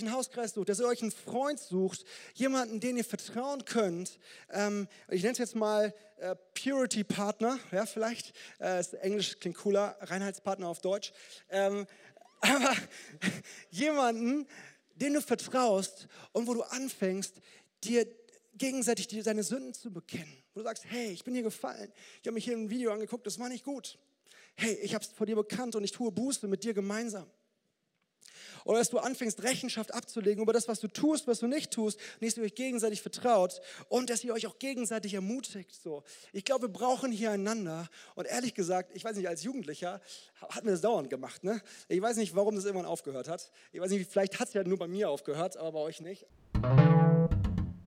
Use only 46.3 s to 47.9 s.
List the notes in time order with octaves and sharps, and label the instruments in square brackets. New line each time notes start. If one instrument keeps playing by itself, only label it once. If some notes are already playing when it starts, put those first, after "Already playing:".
[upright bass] A2
B2
C3
[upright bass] D3 [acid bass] E3
[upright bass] G2
F2
E2